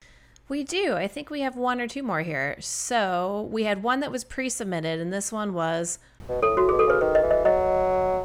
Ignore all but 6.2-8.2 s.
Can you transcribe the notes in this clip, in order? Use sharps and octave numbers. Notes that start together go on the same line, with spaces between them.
B2
A2 A4
A2 F#4
G#4
B2
A4
C#3 B4
D#3 B4
D#5
E3
D#5
F#3 D#5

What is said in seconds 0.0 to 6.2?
We do. I think we have one or two more here. So we had one that was pre submitted, and this one was